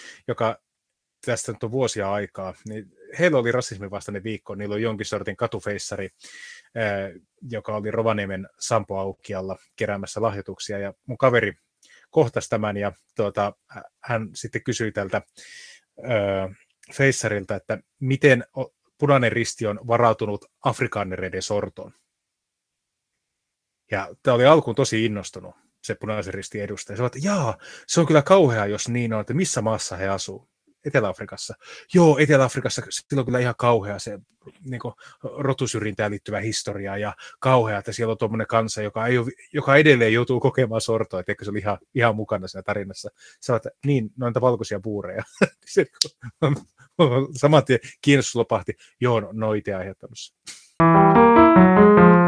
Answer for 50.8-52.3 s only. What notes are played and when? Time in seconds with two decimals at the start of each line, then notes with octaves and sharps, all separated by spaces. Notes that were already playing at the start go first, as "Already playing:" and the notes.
Already playing: E3
50.94 G3
51.15 A#3
51.36 E4
51.56 F#3
51.76 G#3
51.97 F3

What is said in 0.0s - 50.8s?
joka tästä nyt on vuosia aikaa. Niin heillä oli rasismin vastainen viikko, niillä oli jonkin sortin katufeissari, joka oli Rovaniemen Sampo Aukkialla keräämässä lahjoituksia, ja mun kaveri kohtasi tämän, ja tuota, hän sitten kysyi tältä feissarilta, että miten punainen risti on varautunut afrikaanereiden sortoon. Ja tämä oli alkuun tosi innostunut, se punaisen ristin edustaja. Se että jaa, se on kyllä kauhea, jos niin on, että missä maassa he asuu. Etelä-Afrikassa. Joo, Etelä-Afrikassa sillä on kyllä ihan kauhea se niin kuin, rotusyrjintään liittyvä historia ja kauhea, että siellä on tuommoinen kansa, joka, ei ole, joka edelleen joutuu kokemaan sortoa, että se oli ihan, ihan mukana siinä tarinassa. Se on, että niin, noita valkoisia puureja. saman tien kiinnostus lopahti, joo, no, no itse aiheuttanut